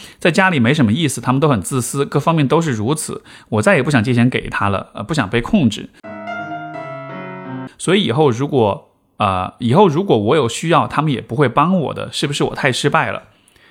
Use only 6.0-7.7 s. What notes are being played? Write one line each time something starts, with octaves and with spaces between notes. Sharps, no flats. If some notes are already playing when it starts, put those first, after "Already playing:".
G#2 E5
F5
D#3
F5
C#3 E5
F#3
C3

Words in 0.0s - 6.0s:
在家里没什么意思，他们都很自私，各方面都是如此。我再也不想借钱给他了，呃，不想被控制。